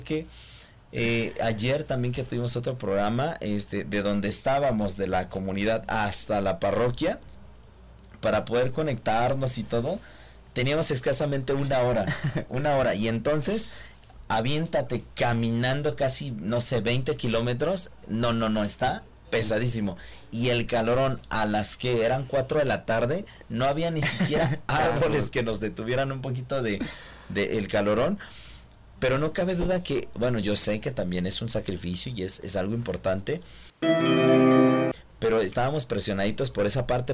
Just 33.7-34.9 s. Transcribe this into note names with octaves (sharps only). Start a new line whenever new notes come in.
E3 E5
C3
D#5
C3
D5
G#3
E3 D#5
C3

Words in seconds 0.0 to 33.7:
que eh, ayer también que tuvimos otro programa, este, de donde estábamos, de la comunidad hasta la parroquia, para poder conectarnos y todo, teníamos escasamente una hora, una hora. Y entonces, aviéntate caminando casi, no sé, 20 kilómetros. No, no, no, está pesadísimo. Y el calorón a las que eran 4 de la tarde, no había ni siquiera árboles que nos detuvieran un poquito de, de el calorón. Pero no cabe duda que, bueno, yo sé que también es un sacrificio y es, es algo importante,